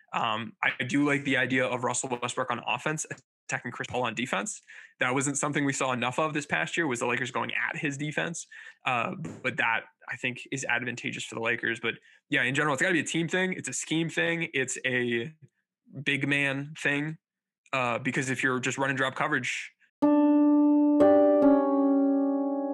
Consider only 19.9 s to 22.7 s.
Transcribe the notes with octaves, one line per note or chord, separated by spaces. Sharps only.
D4
G4 D5
C#4